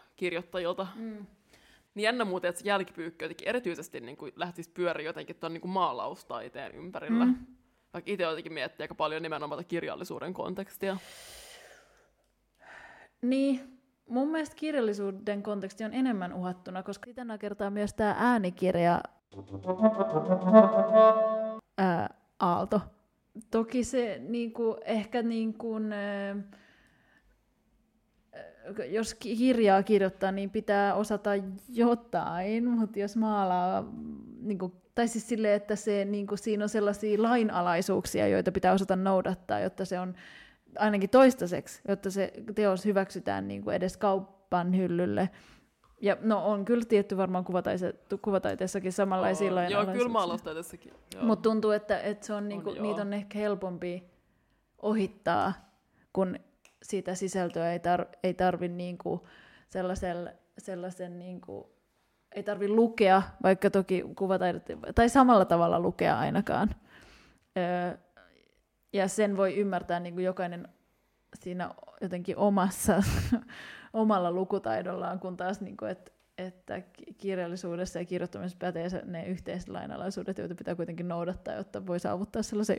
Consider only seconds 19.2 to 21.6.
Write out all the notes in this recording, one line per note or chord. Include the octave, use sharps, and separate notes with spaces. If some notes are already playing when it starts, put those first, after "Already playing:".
G2
G2
F#3
A3
G3
D#3
F#3
F#3
A3
G3
G3
A3